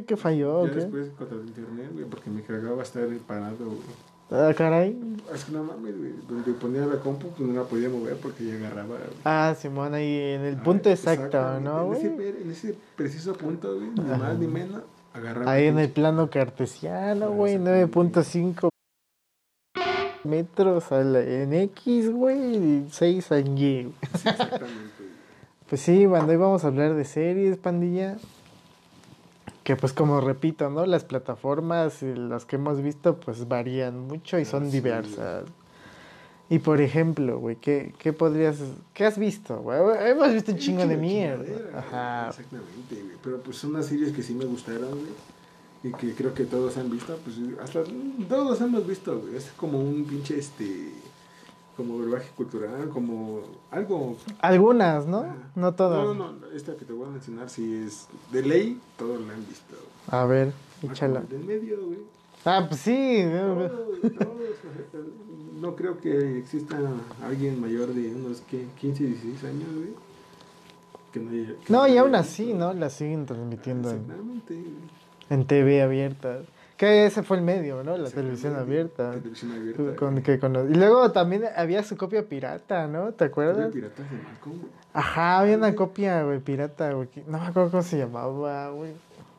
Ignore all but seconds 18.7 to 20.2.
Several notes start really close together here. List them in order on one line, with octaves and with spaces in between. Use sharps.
F#4 F5 G4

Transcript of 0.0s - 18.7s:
qué falló? ya ¿Qué? después contra el internet, güey, porque me cagaba estar parado, güey. Ah, caray. Es que no mames, güey. Donde ponía la compu, pues no la podía mover porque ya agarraba. güey. Ah, Simón, ahí en el punto Ah, exacto, exactamente. ¿no, En ese, güey? en ese preciso punto, güey, ni Ajá. más ni menos, agarraba. Ahí en el plano cartesiano, Ah, güey, exactamente. 9.5